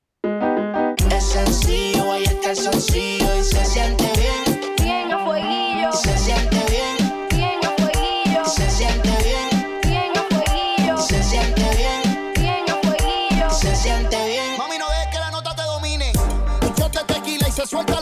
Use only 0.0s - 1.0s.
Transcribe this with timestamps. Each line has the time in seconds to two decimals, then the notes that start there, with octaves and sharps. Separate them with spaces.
0.24 G#3
0.40 B3 D#4 G4
0.57 G#3
0.74 B3 D#4 G4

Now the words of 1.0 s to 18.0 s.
Es sencillo, hay el calzoncillo y se siente bien. bien a fueguillo. Se siente bien. Bien a fueguillo, Se siente bien. bien a fueguillo. Se siente bien. Bien a fueguillo. Se siente bien. Mami, no dejes que la nota te domine. Un shot de tequila y se suelta